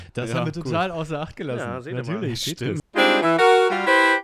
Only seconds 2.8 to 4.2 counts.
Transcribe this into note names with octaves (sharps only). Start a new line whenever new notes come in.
G3 G#3 C4 D4 D#4 F4
E3
F#4 A#4
G3 F4 F#4
E4 G4 B4 C5